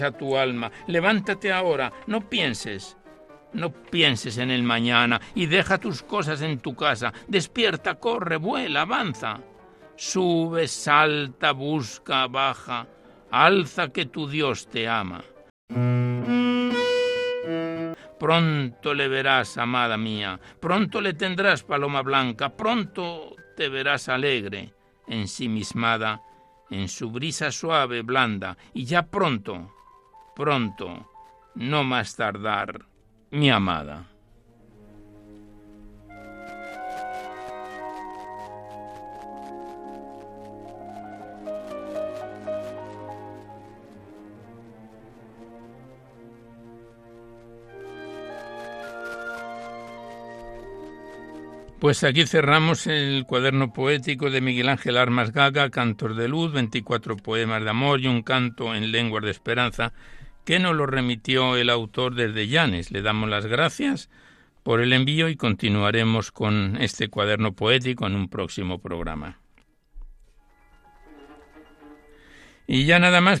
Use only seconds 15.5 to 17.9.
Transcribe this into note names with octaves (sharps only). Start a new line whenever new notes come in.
B2
B3
B4
E3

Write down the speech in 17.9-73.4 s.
Pronto le verás, amada mía, pronto le tendrás, paloma blanca, pronto te verás alegre, ensimismada, en su brisa suave, blanda, y ya pronto, pronto, no más tardar, mi amada. Pues aquí cerramos el cuaderno poético de Miguel Ángel Armas Gaga, Cantos de Luz, 24 poemas de amor y un canto en lenguas de esperanza, que nos lo remitió el autor desde Llanes. Le damos las gracias por el envío y continuaremos con este cuaderno poético en un próximo programa. Y ya nada más,